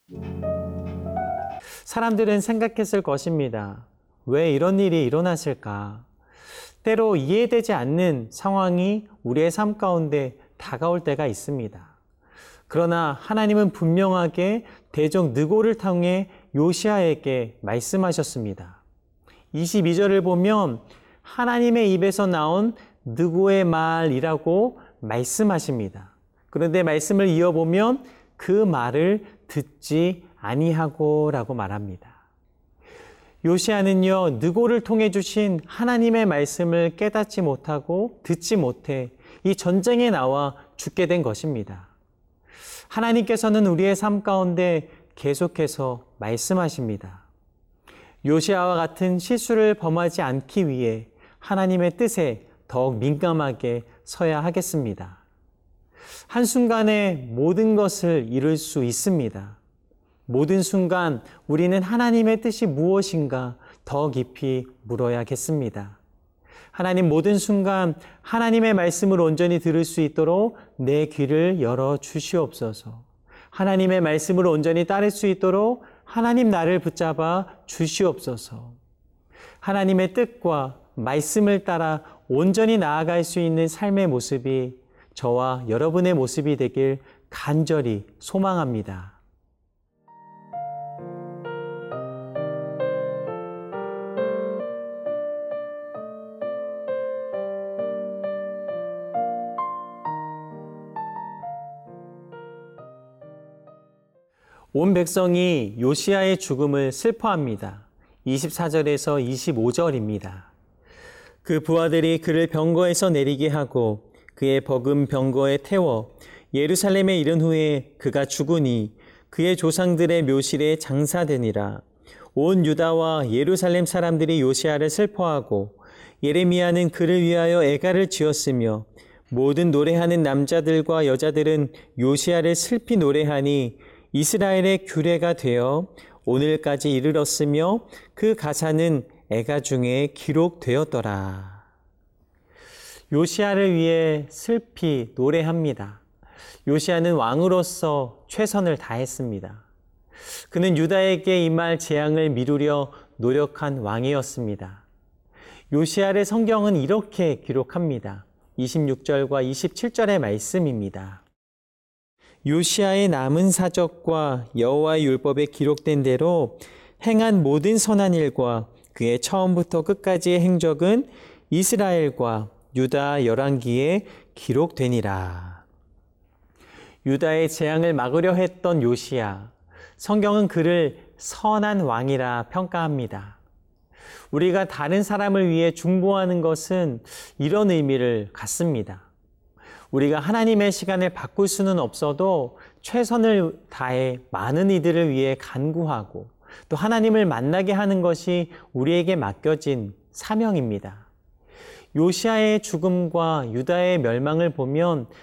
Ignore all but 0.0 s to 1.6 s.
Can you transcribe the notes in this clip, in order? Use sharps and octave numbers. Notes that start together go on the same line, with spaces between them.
F2 C#3 F#3 A3
D#5
E5
F#5
F5
G5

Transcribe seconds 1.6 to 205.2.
사람들은 생각했을 것입니다. 왜 이런 일이 일어났을까? 때로 이해되지 않는 상황이 우리의 삶 가운데 다가올 때가 있습니다. 그러나 하나님은 분명하게 대적 느고를 통해 요시아에게 말씀하셨습니다. 22절을 보면 하나님의 입에서 나온 느고의 말이라고 말씀하십니다. 그런데 말씀을 이어보면 그 말을 듣지 아니하고 라고 말합니다. 요시아는요, 느고를 통해 주신 하나님의 말씀을 깨닫지 못하고 듣지 못해 이 전쟁에 나와 죽게 된 것입니다. 하나님께서는 우리의 삶 가운데 계속해서 말씀하십니다. 요시아와 같은 실수를 범하지 않기 위해 하나님의 뜻에 더욱 민감하게 서야 하겠습니다. 한순간에 모든 것을 이룰 수 있습니다. 모든 순간 우리는 하나님의 뜻이 무엇인가 더 깊이 물어야겠습니다. 하나님 모든 순간 하나님의 말씀을 온전히 들을 수 있도록 내 귀를 열어 주시옵소서. 하나님의 말씀을 온전히 따를 수 있도록 하나님 나를 붙잡아 주시옵소서. 하나님의 뜻과 말씀을 따라 온전히 나아갈 수 있는 삶의 모습이 저와 여러분의 모습이 되길 간절히 소망합니다. 온 백성이 요시아의 죽음을 슬퍼합니다. 24절에서 25절입니다. 그 부하들이 그를 병거에서 내리게 하고 그의 버금 병거에 태워 예루살렘에 이른 후에 그가 죽으니 그의 조상들의 묘실에 장사되니라. 온 유다와 예루살렘 사람들이 요시아를 슬퍼하고 예레미야는 그를 위하여 애가를 지었으며 모든 노래하는 남자들과 여자들은 요시아를 슬피 노래하니 이스라엘의 규례가 되어 오늘까지 이르렀으며 그 가사는 애가 중에 기록되었더라. 요시아를 위해 슬피 노래합니다. 요시아는 왕으로서 최선을 다했습니다. 그는 유다에게 임할 재앙을 미루려 노력한 왕이었습니다. 요시아를 성경은 이렇게 기록합니다. 26절과 27절의 말씀입니다. 요시아의 남은 사적과 여호와의 율법에 기록된 대로 행한 모든 선한 일과 그의 처음부터 끝까지의 행적은 이스라엘과 유다 열왕기에 기록되니라. 유다의 재앙을 막으려 했던 요시아. 성경은 그를 선한 왕이라 평가합니다. 우리가 다른 사람을 위해 중보하는 것은 이런 의미를 갖습니다. 우리가 하나님의 시간을 바꿀 수는 없어도 최선을 다해 많은 이들을 위해 간구하고 또 하나님을 만나게 하는 것이 우리에게 맡겨진 사명입니다. 요시아의 죽음과 유다의 멸망을 보면